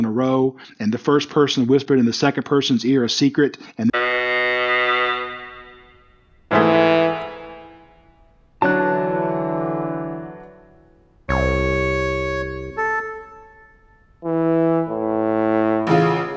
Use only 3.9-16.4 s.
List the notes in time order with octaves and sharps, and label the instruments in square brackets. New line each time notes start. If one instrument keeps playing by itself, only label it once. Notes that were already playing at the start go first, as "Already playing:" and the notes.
[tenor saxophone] B2
[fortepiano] G#2 G#3 A3 [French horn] E3
[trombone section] D3 E3 [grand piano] F#3 D4 F#4 [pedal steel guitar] A5 F#6
[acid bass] C2 [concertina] C#5
[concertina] A4
[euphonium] E3
A2
[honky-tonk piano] A1 C#3 F4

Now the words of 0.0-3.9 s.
a row, and the first person whispered in the second person's ear a secret, and